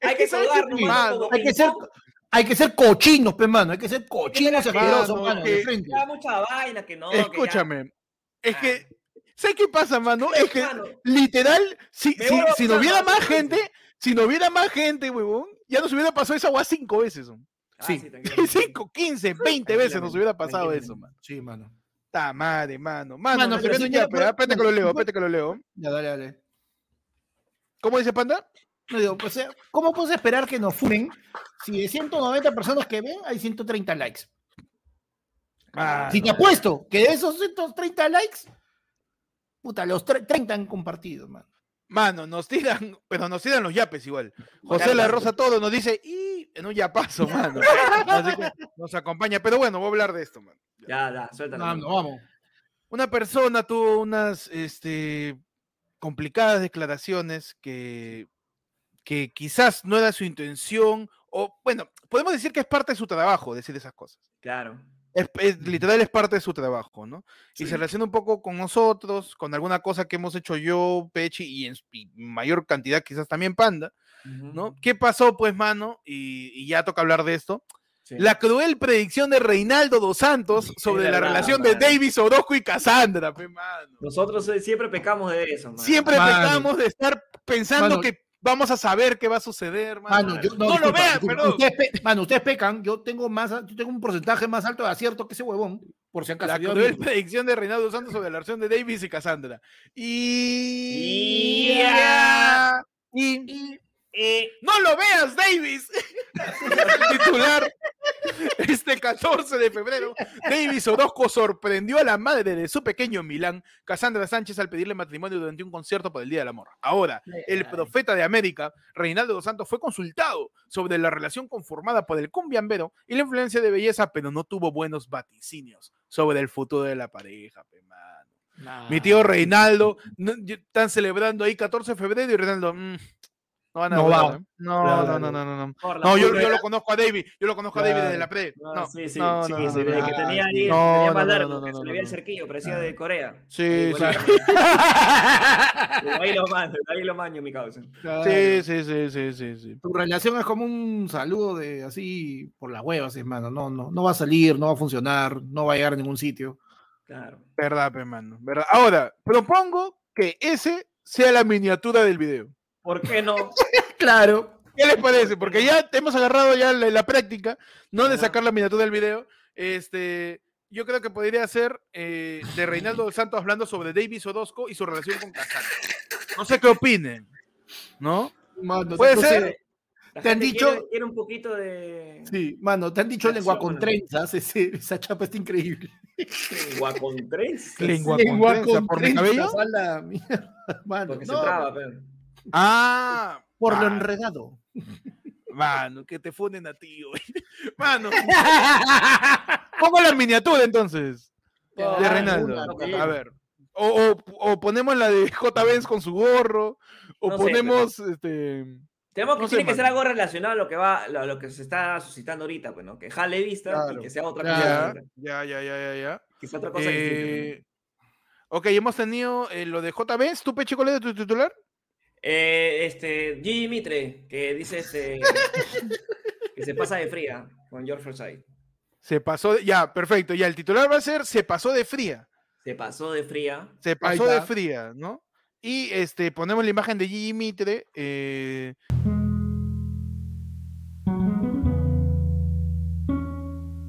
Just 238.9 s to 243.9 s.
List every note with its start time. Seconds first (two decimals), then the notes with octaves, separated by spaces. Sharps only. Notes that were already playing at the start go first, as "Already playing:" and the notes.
Already playing: E2 B2
239.05 G#3
241.07 F#3
241.20 F#3
241.26 G#3
241.43 B3
241.54 C#4
241.62 E2 C#3 B3
243.09 C#4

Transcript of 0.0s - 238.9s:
es Hay que Hay que ser. Hay que ser cochinos, pe, mano. Hay que ser cochinos y Mano, asquerosos, mano, de que- frente. Ya mucha vaina que no. que ya- Escúchame, es Ah. que, ¿sabes qué pasa, mano? Es que, Mano, literal, si, si, si no hubiera más gente, si no hubiera más gente, huevón, ya nos hubiera pasado esa guay cinco veces. ah, Sí. tranquilo. Cinco, quince, veinte veces nos hubiera pasado eso, tranquilamente. man. Sí, mano. Ta madre, mano. Mano, Mano, me pero ¿ah? Que lo leo, espérate que lo leo. Ya, dale, dale. ¿Cómo dice Panda? No digo, pues, eh, ¿cómo puedes esperar que nos funen si de 190 personas que ven hay 130 likes? Ah, Si te apuesto que de esos 130 likes, puta, los tre- 30 han compartido, man. Mano, nos tiran, pero nos tiran los yapes igual. José. La Rosa todo nos dice, y en un yapazo, mano. Así que nos acompaña. Pero bueno, voy a hablar de esto, mano. Ya, ya, suéltalo. Vamos, vamos. Una persona tuvo unas este, complicadas declaraciones que, que quizás no era su intención, o bueno, podemos decir que es parte de su trabajo decir esas cosas. Claro. Es, es- literal es parte de su trabajo, ¿no? Y se relaciona un poco con nosotros, con alguna cosa que hemos hecho yo, Pechi, y en y mayor cantidad quizás también Panda, ¿no? ¿Qué pasó, pues, mano? Y, y ya toca hablar de esto. Sí. La cruel predicción de Reinaldo dos Santos sobre la verdad, relación mano. de Davis Orozco y Cassandra, pe, mano. Nosotros eh, siempre pecamos de eso, mano. Siempre Mano. pecamos de estar pensando que vamos a saber qué va a suceder, mano. Mano, yo, no, lo disculpa, vean, perdón. Ustedes, pe- mano, ustedes pecan, yo tengo más, yo tengo un porcentaje más alto de acierto que ese huevón, por si acaso. La cruel predicción de Reinaldo Santos sobre la relación de Davis y Cassandra. Y... Y... Eh, ¡No lo veas, Davis! Titular. Este 14 de febrero, Davis Orozco sorprendió a la madre de su pequeño Milán, Cassandra Sánchez, al pedirle matrimonio durante un concierto por el Día del Amor. Ahora, el profeta de América, Reinaldo dos Santos, fue consultado sobre la relación conformada por el cumbiambero y la influencia de belleza, pero no tuvo buenos vaticinios sobre el futuro de la pareja, pe, mano. Nah. Mi tío Reinaldo, están celebrando ahí 14 de febrero y Reinaldo, mm, no van a No va. ¿eh? No, no, no, no, no, no. No, yo, yo lo conozco a David, yo lo conozco a David desde la pre. No, No, sí, sí, no, sí, no, sí, no, desde no, que tenía ahí, No, tenía más no, largo, no, que se le veía el cerquillo, parecía de Corea. Sí, sí. Ahí lo mando, ahí lo maño, mi causa. Sí, sí, sí, sí, sí, sí. Tu relación es como un saludo de así por las huevas, hermano. No, no, no va a salir, no va a funcionar, no va a llegar a ningún sitio. Claro. Verdad, pe, mano, verdad. Ahora, propongo que ese sea la miniatura del video. ¿Por qué no? Claro. ¿Qué les parece? Porque ya te hemos agarrado ya la, la práctica, no de sacar la miniatura del video. Este, yo creo que podría ser eh, de Reinaldo Santos hablando sobre Davis Orozco y su relación con Cassandra. No sé qué opinen, ¿no? Mano, Puede entonces, ser. La Te han dicho- Quiere, quiere un poquito de. Sí, mano, te han dicho lengua con trenzas. ese- esa chapa está increíble. Guacon 3. Lengua con trenza, ¿por mi cabello? mano. Porque se No, traba, pero. Ah, por lo enredado. Mano, que te funden a ti, güey. Mano. Pongo la miniatura entonces. De Reinaldo. A ver. O, o- o ponemos la de J. Benz con su gorro. O No sé, ponemos este. Tenemos que, No sé, tiene que ser algo relacionado a lo que va, a lo que se está suscitando ahorita, pues, ¿no? Que jale vista Claro, y que sea otra cosa. Ya, ya, ya, ya, ya, ya. Que sea otra cosa distinta. Eh, ok, hemos tenido eh, lo de J. Benz. ¿Tú, Peche, cuál es tu titular? Eh, este, Gigi Mitre, que dice este, que se pasa de fría con George Forsyth. Se pasó. de- ya, perfecto. Ya, el titular va a ser Se pasó de fría. Se pasó de fría. Se pasó de fría, ¿no? Y este, ponemos la imagen de Gigi Mitre eh,